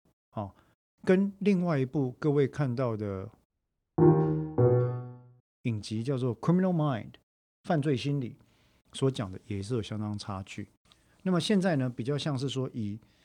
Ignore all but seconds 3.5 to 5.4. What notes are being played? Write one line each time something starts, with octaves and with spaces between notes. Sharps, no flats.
D#2 D#3
B2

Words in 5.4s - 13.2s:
影集叫做《Criminal Mind》犯罪心理所讲的也是有相当差距。那么现在呢，比较像是说以